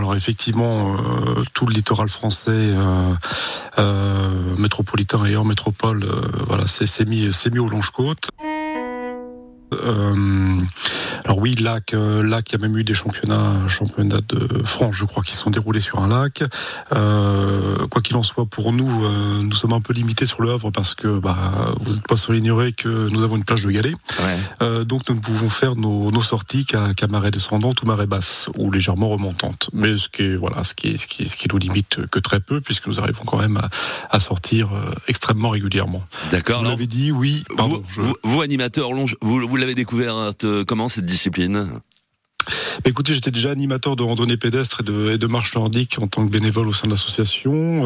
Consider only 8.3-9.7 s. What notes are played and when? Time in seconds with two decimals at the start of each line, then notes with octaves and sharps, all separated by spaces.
8.41 D#4
8.75 B3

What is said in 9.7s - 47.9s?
Euh, alors oui, lac, lac, il y a même eu des championnats, championnats de France, je crois, qui se sont déroulés sur un lac. Euh, quoi qu'il en soit, pour nous, euh, nous sommes un peu limités sur le Havre parce que bah, vous n'êtes pas sans l'ignorer que nous avons une plage de galets. Ouais. Euh, donc nous ne pouvons faire nos, nos sorties qu'à marée descendante ou marée basse ou légèrement remontante. Mais ce qui est voilà, ce qui est, ce qui est, ce qui nous limite que très peu puisque nous arrivons quand même à, à sortir euh, extrêmement régulièrement. D'accord. Vous l'avez dit, oui. Pardon, vous, je- vous, vous, animateur longe, vous, vous l'avez découvert euh, comment cette discipline? Écoutez, j'étais déjà animateur de randonnée pédestre et de, et de marche nordique en tant que bénévole au sein de l'association.